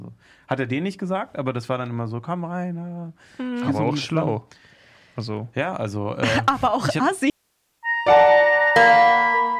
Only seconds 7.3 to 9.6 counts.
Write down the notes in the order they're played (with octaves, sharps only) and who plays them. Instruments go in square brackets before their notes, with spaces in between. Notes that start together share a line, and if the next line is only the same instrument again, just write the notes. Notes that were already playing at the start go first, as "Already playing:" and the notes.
[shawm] A#5
[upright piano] D5 F#5 A5
[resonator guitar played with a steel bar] A#3 [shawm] B5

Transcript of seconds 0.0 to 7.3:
So. Hat er den nicht gesagt, aber das war dann immer so, komm rein. Ja. Mhm. Aber So auch ein- schlau. Also, Ja, also. Äh, Aber auch ich hab- assi.